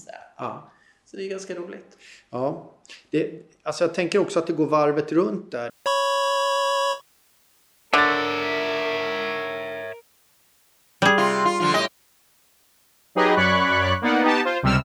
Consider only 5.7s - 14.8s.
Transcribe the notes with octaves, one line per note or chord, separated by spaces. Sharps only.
C#5 B5 C#6
D3 A#4 C#5 E5 D6 A6
G3 G#4
C3 F4
F4
D3 F3 F4
A2 G4 D#5
F#3 D#4 G4 G#4 B4 D#5
F#2 C#5 D5 B5 C#6 F#6
A#3 B3 D#4 D5 F#5
B3 D#4 G4 A5
F4 C5
C#2 C3 G3 E6 F6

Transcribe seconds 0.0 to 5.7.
så, ja. så det är ganska roligt. Ja, det, alltså jag tänker också att det går varvet runt där